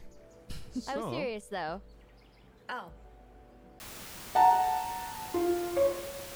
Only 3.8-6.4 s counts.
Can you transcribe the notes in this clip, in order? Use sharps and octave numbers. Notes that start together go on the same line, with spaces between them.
F#5 A5 A#5
F4
C#5